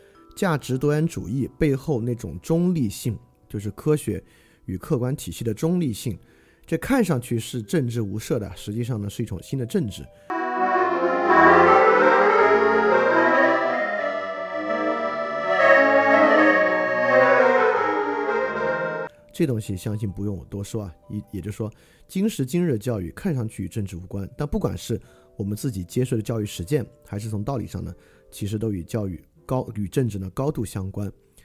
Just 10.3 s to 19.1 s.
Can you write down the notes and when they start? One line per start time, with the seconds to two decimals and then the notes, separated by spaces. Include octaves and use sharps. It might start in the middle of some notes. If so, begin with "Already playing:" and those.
Already playing: E4 F#4
10.38 B3
10.57 G3
10.62 E4
10.74 F#2 F4
10.93 C4
11.02 F4
11.10 G#3
11.28 F2 E4 F#4
11.46 C4 F4 G4
11.64 G3 G4 A4
11.78 C5
11.82 D#2 A4 B4
11.99 A#3 A#4 C5
12.11 G4
12.17 G3 G#4
12.28 A4
12.36 F#2 G#4 A#4
12.53 A3
12.72 F#3
12.89 B2 A#4 C5
13.07 E4
13.16 D#5
13.24 C4 E5
13.32 C#5 D#5
13.43 C3 D5 E5
13.61 B3
13.70 D#5 F5
13.79 G#3
13.97 G2 D5 E5
14.15 G2
14.33 F#3
14.52 G#2
14.69 A#3
14.86 G3
15.05 D2
15.23 D2
15.41 F#3
15.49 D5
15.58 A2 C#5 D#5
15.77 C#4
15.95 A3
16.12 G#2 E5
16.21 D#5
16.28 G#2 D5
16.36 C#5 D#5
16.48 F#3
16.66 B2
16.84 B2
17.01 C4
17.10 C5
17.19 C3 B4 C#5
17.37 B3 A#4 C5
17.55 G3 A4 B4
17.73 G#2 G#4 A#4
17.91 D4
18.09 A3
18.27 D2 A#4 C5
18.45 G#3
18.54 A#4 C5
18.63 E3
18.82 D3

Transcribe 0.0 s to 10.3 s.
价值多元主义背后那种中立性，就是科学与客观体系的中立性。这看上去是政治无涉的，实际上呢是一种新的政治。